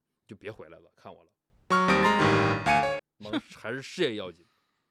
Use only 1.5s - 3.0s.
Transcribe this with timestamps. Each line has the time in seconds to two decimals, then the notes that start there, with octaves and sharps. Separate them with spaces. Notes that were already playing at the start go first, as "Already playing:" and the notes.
1.70 F#3 C#6 F6
1.88 D#2 G3 C4 D#6 A#6 D7
2.03 G#3 A#5 C6 A6
2.19 A1 G2 D#3 G3
2.66 D2 F5 G#5 C#7 D#7
2.83 C#5